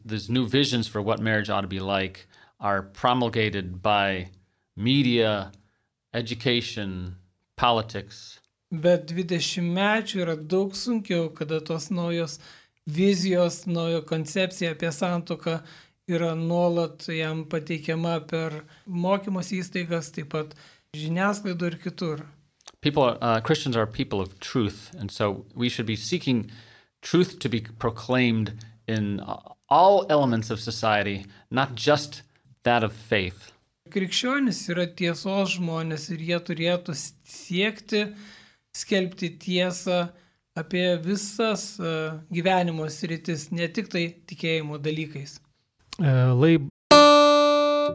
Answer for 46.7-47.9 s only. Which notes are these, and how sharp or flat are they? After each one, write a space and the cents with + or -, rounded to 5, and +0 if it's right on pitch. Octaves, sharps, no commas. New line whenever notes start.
D4 -5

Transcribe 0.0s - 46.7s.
these new visions for what marriage ought to be like are promulgated by media, education, politics. Bet 20 mečių yra daug sunkiau, kada tos naujos vizijos, naujo koncepcija apie santoką yra nuolat jam pateikiama per mokymos įstaigas, taip pat žiniasklaidų ir kitur. People, are, uh, Christians are people of truth, and so we should be seeking truth to be proclaimed in all elements of society, not just that of faith. Krikščionis yra tiesos žmonės ir jie turėtų siekti skelbti tiesą apie visas e, gyvenimo sritis, ne tik tai tikėjimo dalykais. E, lai-